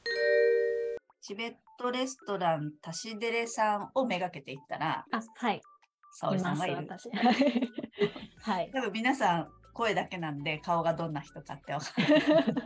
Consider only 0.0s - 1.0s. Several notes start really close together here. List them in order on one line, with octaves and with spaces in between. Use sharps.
A#4 G4 D5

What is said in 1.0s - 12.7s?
チベットレストランタシデレさんをめがけていったら、あ、はい。沙織さんがいる。私。はい。多分皆さん声だけなんで顔がどんな人かってわかる